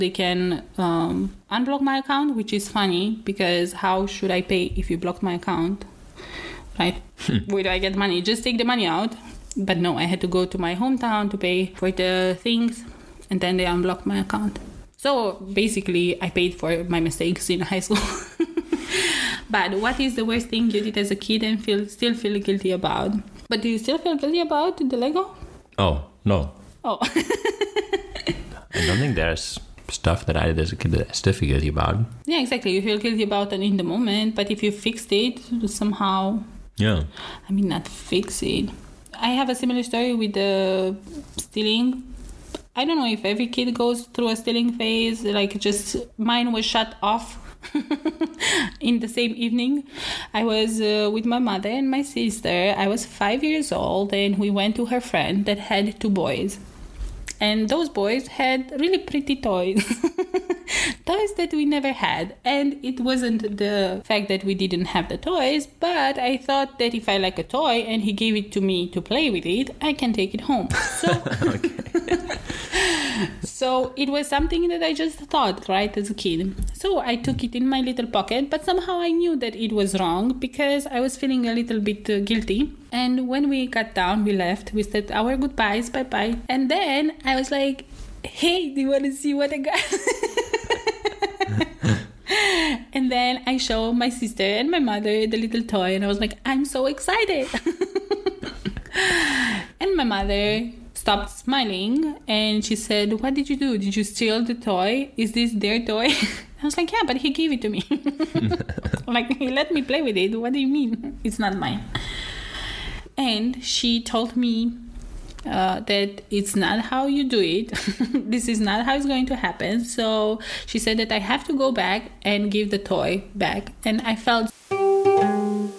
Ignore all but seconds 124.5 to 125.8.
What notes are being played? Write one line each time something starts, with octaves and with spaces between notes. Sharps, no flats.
G4
G4
A#3
G#3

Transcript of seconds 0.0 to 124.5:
they can um, unblock my account, which is funny because how should I pay if you blocked my account? Right? Where do I get money? Just take the money out. But no, I had to go to my hometown to pay for the things and then they unblocked my account. So basically, I paid for my mistakes in high school. but what is the worst thing you did as a kid and feel still feel guilty about? But do you still feel guilty about the Lego? oh no, Oh, I don't think there's stuff that I did as a kid that I still feel guilty about. yeah, exactly. You feel guilty about it in the moment, but if you fixed it somehow, Yeah. I mean, not fix it. I have a similar story with the stealing. I don't know if every kid goes through a stealing phase. Like, just mine was shut off in the same evening. I was uh, with my mother and my sister. I was five years old, and we went to her friend that had two boys. And those boys had really pretty toys. toys that we never had. And it wasn't the fact that we didn't have the toys, but I thought that if I like a toy and he gave it to me to play with it, I can take it home. So so it was something that I just thought, right, as a kid. So I took it in my little pocket, but somehow I knew that it was wrong because I was feeling a little bit uh, guilty. And when we got down, we left, we said our goodbyes, bye bye. And then I was like, hey, do you want to see what I got? and then I show my sister and my mother the little toy, and I was like, I'm so excited. and my mother stopped smiling and she said, What did you do? Did you steal the toy? Is this their toy? I was like, Yeah, but he gave it to me. like, he let me play with it. What do you mean? It's not mine. And she told me uh, that it's not how you do it. this is not how it's going to happen. So she said that I have to go back and give the toy back. And I felt